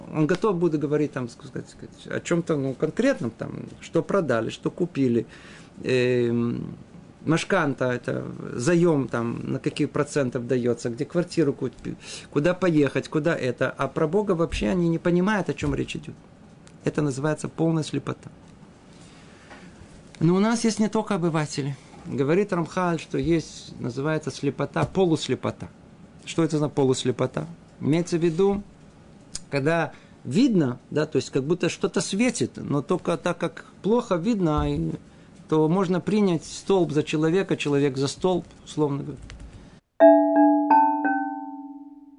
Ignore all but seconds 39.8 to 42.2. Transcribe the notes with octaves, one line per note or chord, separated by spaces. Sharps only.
D4 E5
D4
C#4 A5
C#4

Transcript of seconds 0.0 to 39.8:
Он готов будет говорить там, сказать, о чем-то ну, конкретном, там, что продали, что купили. Э, Машканта, это заем там, на каких процентов дается, где квартиру купить, куда поехать, куда это. А про Бога вообще они не понимают, о чем речь идет. Это называется полная слепота. Но у нас есть не только обыватели. Говорит Рамхаль, что есть, называется слепота, полуслепота. Что это за полуслепота? Имеется в виду, когда видно, да, то есть как будто что-то светит, но только так как плохо видно, то можно принять столб за человека, человек за столб, условно говоря.